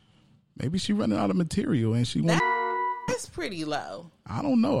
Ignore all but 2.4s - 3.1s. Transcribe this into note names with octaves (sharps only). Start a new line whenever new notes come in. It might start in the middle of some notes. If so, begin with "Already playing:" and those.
Already playing: A#3 F#4 B5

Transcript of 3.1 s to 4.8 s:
That's pretty low. I don't know.